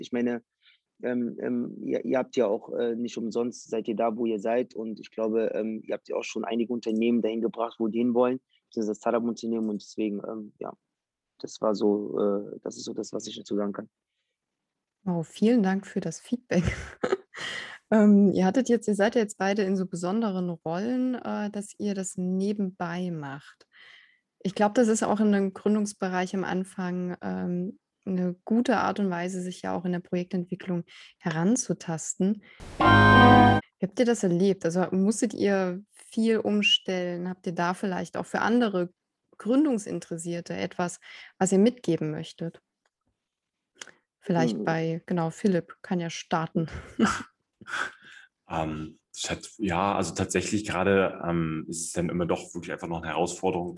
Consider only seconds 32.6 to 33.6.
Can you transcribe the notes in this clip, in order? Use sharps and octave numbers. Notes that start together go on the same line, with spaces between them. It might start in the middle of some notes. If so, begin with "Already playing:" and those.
G#1 G#3 D#4 F4 G5
B3